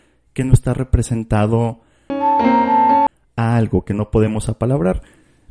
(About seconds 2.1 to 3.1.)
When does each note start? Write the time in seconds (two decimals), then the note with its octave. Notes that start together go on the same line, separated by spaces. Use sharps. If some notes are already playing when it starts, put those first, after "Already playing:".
Already playing: C#4 D#4
2.21 A5
2.39 A#3
2.44 C4 A#5
2.67 A5
2.89 C#4